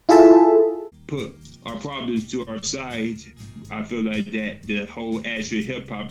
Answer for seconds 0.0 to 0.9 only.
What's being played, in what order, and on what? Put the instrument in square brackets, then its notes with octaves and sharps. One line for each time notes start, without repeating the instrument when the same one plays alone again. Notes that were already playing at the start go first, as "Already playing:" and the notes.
[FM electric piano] E4 F4 G#4 A4 E5 A5